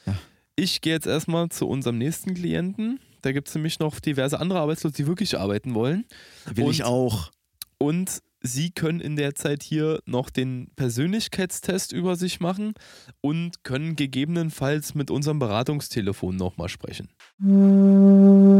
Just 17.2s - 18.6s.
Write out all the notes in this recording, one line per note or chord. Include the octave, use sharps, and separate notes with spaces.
G3